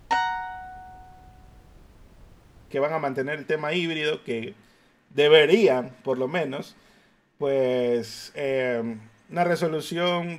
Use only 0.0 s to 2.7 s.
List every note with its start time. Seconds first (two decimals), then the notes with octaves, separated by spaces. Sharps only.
0.11 F#5 A#5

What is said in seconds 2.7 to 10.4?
que van a mantener el tema híbrido, que deberían, por lo menos, pues eh, una resolución